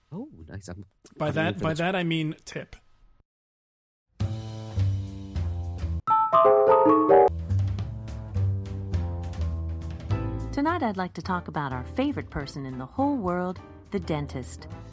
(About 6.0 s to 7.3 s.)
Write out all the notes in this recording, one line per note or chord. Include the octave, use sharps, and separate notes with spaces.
A5 E6
E5 C6 D6 D#6
G#4 C5 E5 G5
A4 C5 A5 A#5 D#6
D#4 A4 C#6
G4 A#4 C#5 D5 F#5 G#5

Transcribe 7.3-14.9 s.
Tonight, I'd like to talk about our favorite person in the whole world, the dentist.